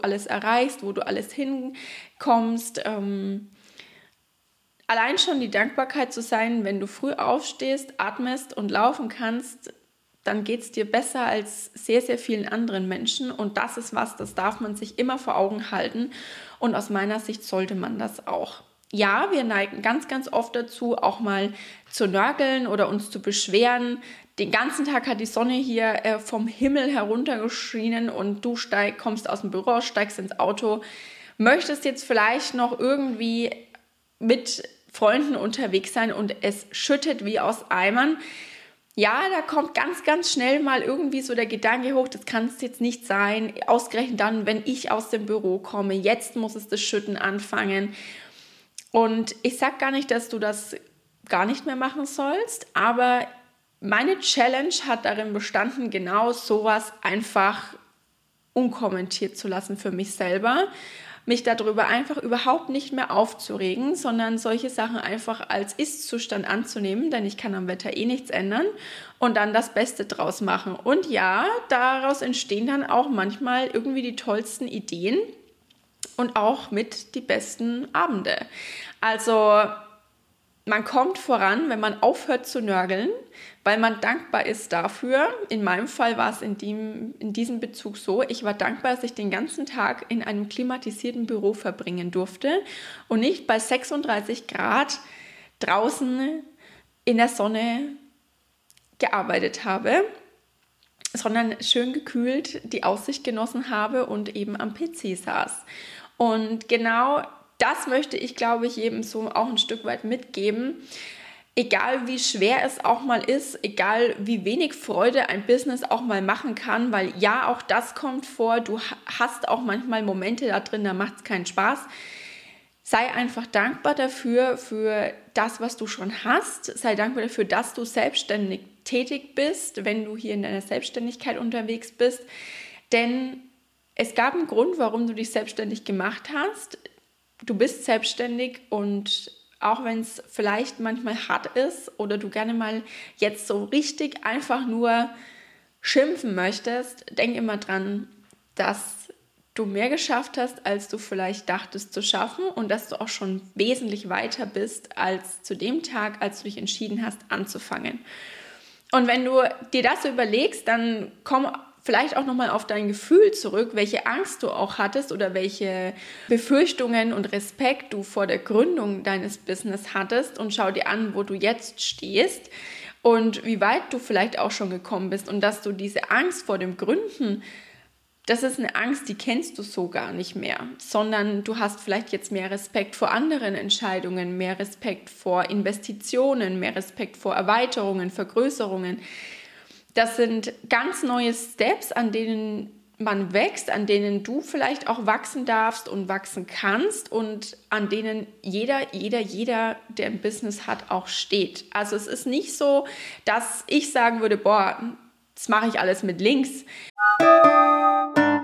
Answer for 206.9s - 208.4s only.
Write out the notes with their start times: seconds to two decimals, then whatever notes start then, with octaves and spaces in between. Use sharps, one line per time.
206.99 G#5 D#6 F#6
207.20 E4 D5 G5 D#6
207.44 D4
208.16 G#2 D4